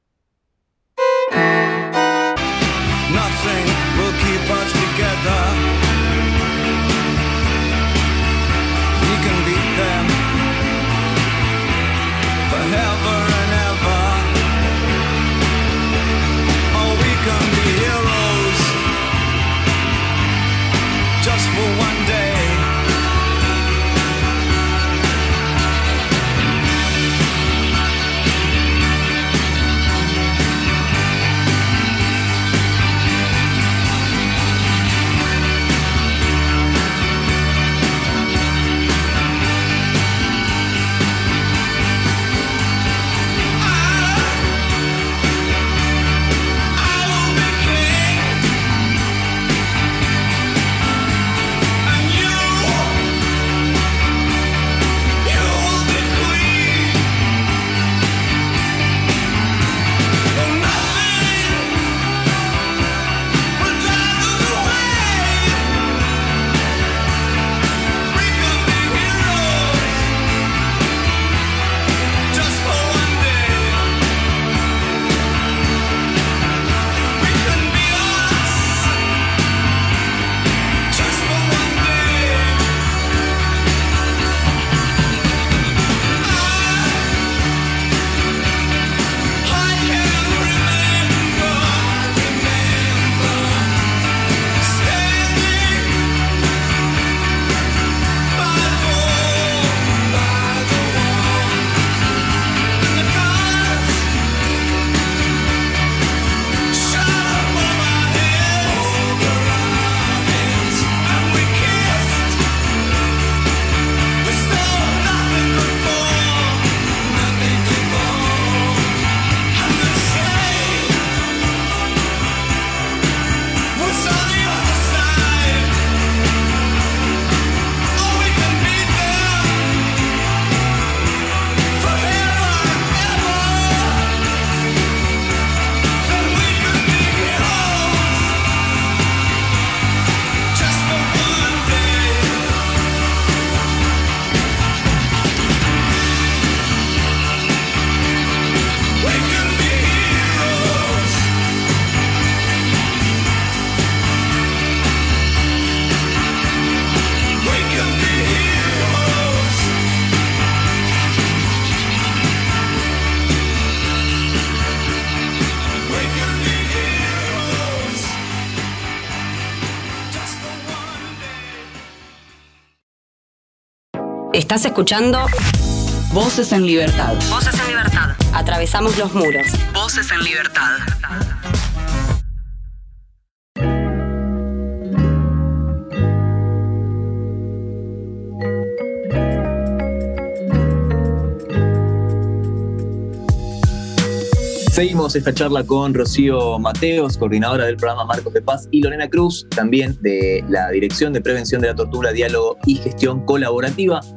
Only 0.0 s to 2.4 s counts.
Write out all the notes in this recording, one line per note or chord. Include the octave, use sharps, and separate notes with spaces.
B4 C5
E3 A3 F#4
D#4 B4 F#5